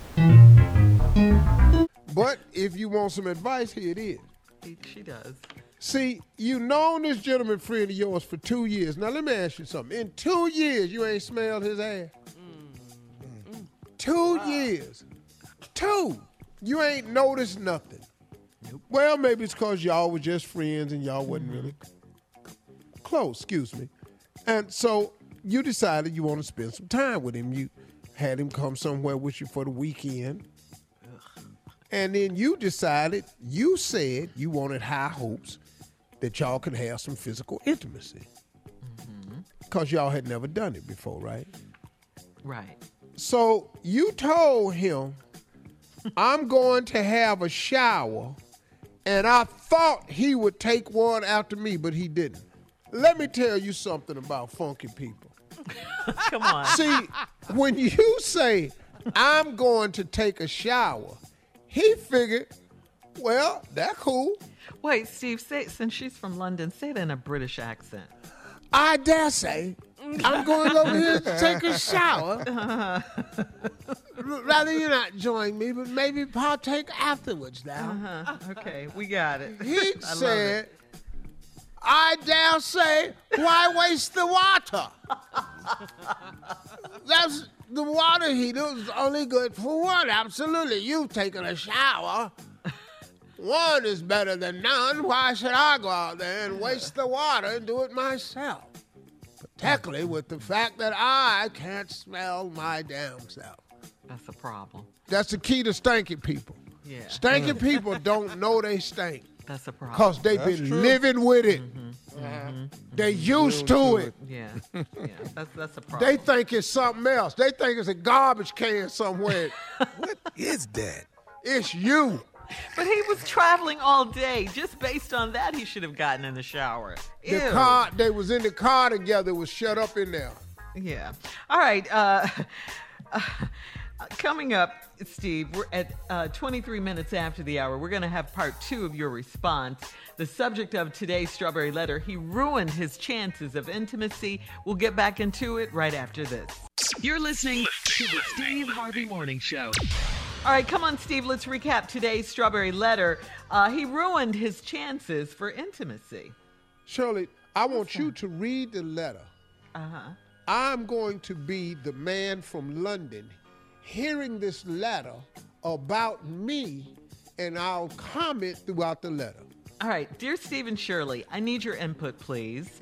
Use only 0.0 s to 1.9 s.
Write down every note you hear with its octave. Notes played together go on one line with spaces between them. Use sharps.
E3
A#2
F2
G#2
D#1
G#3
D2
A1
B1
E4